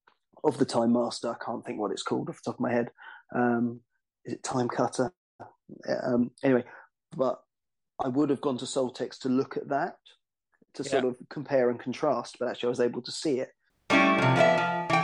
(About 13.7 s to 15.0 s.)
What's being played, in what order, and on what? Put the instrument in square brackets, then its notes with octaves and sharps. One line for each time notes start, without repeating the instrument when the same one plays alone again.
[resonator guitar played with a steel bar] G3 A3 C#4 E4
C3 F3
F3 B3 D5 E5
F3
E3 G5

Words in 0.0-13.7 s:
of the Time Master. I can't think what it's called off the top of my head. Um, is it Time Cutter? Um, anyway, but I would have gone to Saltex to look at that to sort of compare and contrast, but actually I was able to see it.